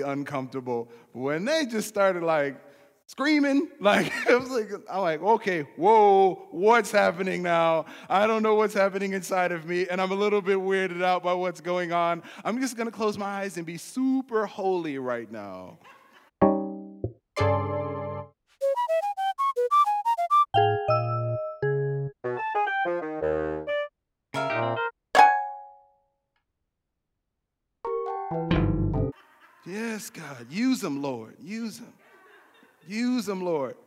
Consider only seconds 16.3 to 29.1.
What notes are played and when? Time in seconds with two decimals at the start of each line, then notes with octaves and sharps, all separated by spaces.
16.41 G3 C#4 D#4 C#5 D#5 A5
17.36 G2 C#3 G#4 A4 D5 C6
18.62 C#5
18.76 B5
18.88 E5
19.02 G#5
19.17 G5
19.39 C#6
19.57 B4
19.71 D6
19.86 G#5
20.05 A#5
20.18 F5
20.30 D6
20.54 A2 G#4 F5 G5
20.88 A#2 D#5 E6
21.62 C#3 G#4
22.24 B2
22.37 A5
22.55 G#4
22.67 G5
22.85 F3
23.01 D#3
23.21 D#2
23.67 D5
24.34 C#3 A#4 E5 F5
24.50 A#2 D#4 G4
24.62 C4
24.77 A#4 C5
25.15 C#5 F#5 G#5
27.85 G4 A#4 C#6
28.06 F#5 G5 A5
28.31 E3 F4 B4
28.51 G1 G#2 F3 D#4
28.94 C3 C#4 D4 A4